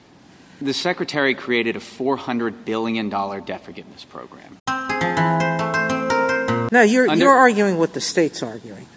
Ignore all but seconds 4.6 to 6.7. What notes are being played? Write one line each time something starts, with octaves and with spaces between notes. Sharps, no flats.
C4
G#4
F3
E3
C5
A3
C5
C4
A#4
C5
A#2